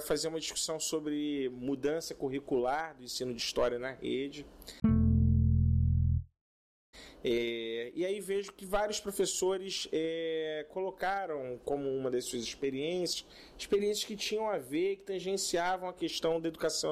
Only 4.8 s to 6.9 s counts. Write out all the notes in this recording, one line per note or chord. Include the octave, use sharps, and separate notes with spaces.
E1 A3